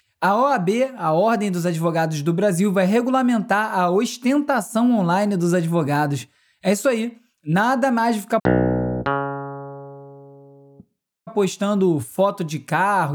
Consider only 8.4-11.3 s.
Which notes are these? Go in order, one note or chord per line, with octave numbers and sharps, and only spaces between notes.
B1
C#3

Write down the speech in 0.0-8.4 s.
A OAB, a Ordem dos Advogados do Brasil, vai regulamentar a ostentação online dos advogados. É isso aí. Nada mais de ficar